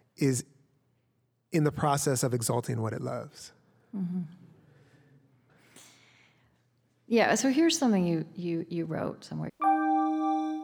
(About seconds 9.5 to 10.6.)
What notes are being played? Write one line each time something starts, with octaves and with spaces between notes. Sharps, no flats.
D#4 G5 D6